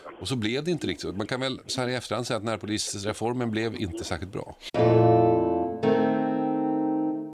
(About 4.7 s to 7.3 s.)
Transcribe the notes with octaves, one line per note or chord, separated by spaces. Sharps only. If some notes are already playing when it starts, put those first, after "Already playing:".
F2 A#2 A3 E4 A4
D#3 A3 C4